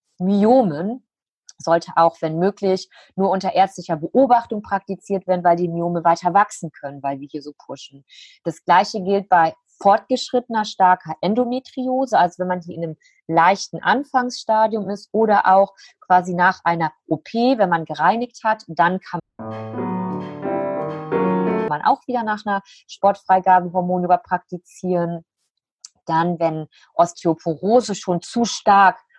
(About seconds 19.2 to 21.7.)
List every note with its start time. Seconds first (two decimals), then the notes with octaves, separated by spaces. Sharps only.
19.39 A2
19.73 F#3 B3
20.09 D3
20.42 G3 C4 E4
20.77 D#3
21.12 F#3 A#3 C#4 F4
21.47 A3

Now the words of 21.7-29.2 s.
man auch wieder nach einer Sportfreigabe Hormone praktizieren. Dann, wenn Osteoporose schon zu stark